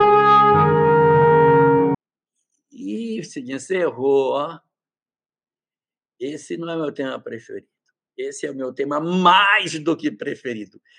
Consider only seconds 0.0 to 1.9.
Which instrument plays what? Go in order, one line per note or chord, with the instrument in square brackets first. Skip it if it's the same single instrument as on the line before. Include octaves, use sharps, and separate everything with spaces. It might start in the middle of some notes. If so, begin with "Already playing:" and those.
Already playing: [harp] C#3 G#3 D#4 [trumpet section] G#4
[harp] F#2 D#3 F#3 D#4 F#4 [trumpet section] A#4
[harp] C#3 A#3 C#4
C#3 F#3 D#4 F#4